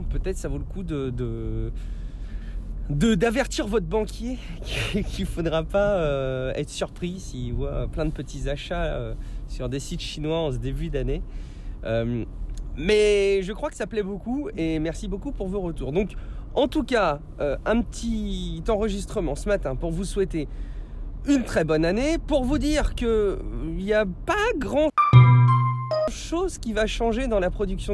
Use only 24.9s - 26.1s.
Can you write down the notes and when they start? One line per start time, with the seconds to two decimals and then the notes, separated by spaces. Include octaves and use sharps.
24.98 D6
25.13 B2
25.48 C6
25.91 D#5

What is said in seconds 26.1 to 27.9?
chose qui va changer dans la production